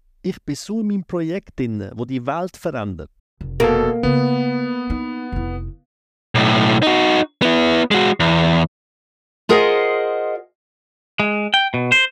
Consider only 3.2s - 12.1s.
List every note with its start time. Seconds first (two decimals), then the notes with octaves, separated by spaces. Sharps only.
3.41 F1
3.60 B2 A#3 A4
4.03 C#3 B3 F4
4.90 D#4
5.32 F1 E4
6.35 B1 A2
6.83 D#4 F#4
7.42 B3 E4
7.91 G#3 F#4
8.20 E2
9.49 F4 G#4 A#4 C5 D#5 F#5
11.20 G#3
11.54 G5
11.74 B2
11.92 C5